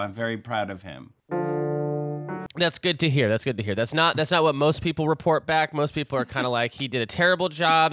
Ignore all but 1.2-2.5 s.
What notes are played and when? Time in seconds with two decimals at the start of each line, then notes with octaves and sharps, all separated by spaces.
1.31 D3 F3
2.29 F#3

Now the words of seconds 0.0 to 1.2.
I'm very proud of him.